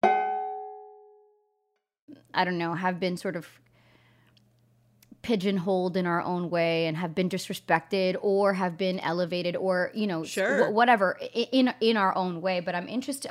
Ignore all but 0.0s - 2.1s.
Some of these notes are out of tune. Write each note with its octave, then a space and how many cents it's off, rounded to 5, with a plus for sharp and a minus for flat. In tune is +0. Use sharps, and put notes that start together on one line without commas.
G#4 +15 F#5 +40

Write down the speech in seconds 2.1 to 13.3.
I don't know, have been sort of pigeonholed in our own way and have been disrespected or have been elevated or you know Sure. wh- whatever in in our own way but i'm interested